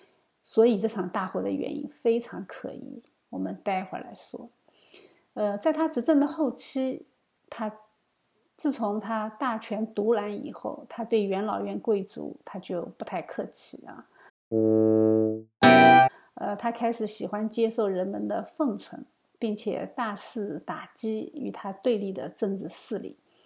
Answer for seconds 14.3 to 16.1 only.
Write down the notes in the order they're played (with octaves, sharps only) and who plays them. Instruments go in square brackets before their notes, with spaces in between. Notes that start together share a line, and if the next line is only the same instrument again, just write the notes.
[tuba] A2
[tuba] F#2 [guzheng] C3 [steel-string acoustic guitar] B3 E4 [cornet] G5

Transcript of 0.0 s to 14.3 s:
所以这场大火的原因非常可疑，我们待会儿来说。呃，在他执政的后期，他自从他大权独揽以后，他对元老院贵族他就不太客气啊。